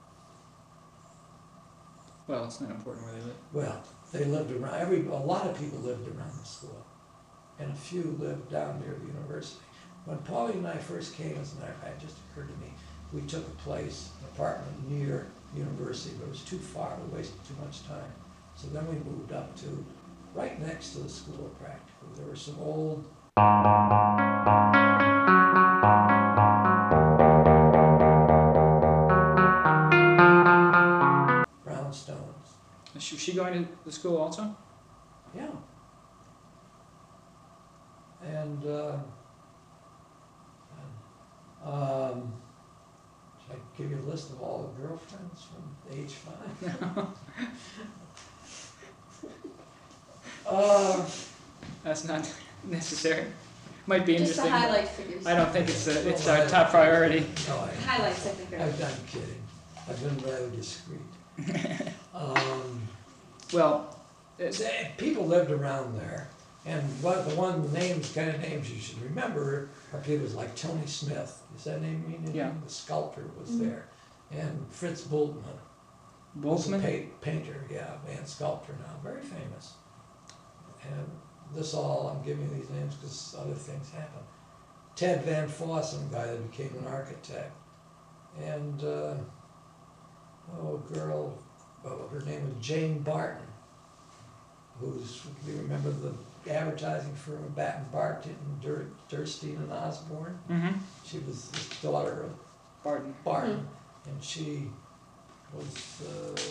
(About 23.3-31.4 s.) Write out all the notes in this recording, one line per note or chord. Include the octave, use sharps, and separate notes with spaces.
G#2
G#2
G#2
C#4
G#2
C#4
C#4
F#3
F#3
G#2
C#4
G#2
F#3
D#2
D#2
D#2
D#2
D#2
D#2
D#2
D#2
F#3
F#3
D#3
F4
F3
F3
F3
C#3
B3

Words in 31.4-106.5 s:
brownstones. Is she, she going to the school also? Yeah. And, uh, um, should I give you a list of all the girlfriends from age five? Uh, That's not necessary. Might be Just the interesting. but highlight figures. I don't think it's a, it's our top priority. no, I, Highlights, I think, are. I'm I'm kidding. I've been rather discreet. Um, Well, Say, people lived around there, and what, the one names, kind of names you should remember are people like Tony Smith. Does that name mean? Yeah. The sculptor was Mhm. there, and Fritz Boltzmann. pa- painter, yeah, and sculptor now, very famous. And this all, I'm giving you these names because other things happen. Ted Van Fossen, guy that became an architect, and uh, oh, a girl, oh, her name was Jane Barton, who's you remember the advertising firm of Batten Barton, Dur- Durstine and Osborn. Mm-hmm. She was the daughter of Barton. Barton, and she was, uh,